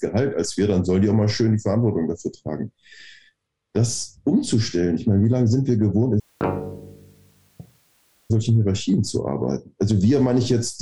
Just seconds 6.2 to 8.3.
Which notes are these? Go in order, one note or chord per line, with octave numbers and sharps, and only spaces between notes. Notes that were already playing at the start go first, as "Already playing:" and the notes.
G1 F#2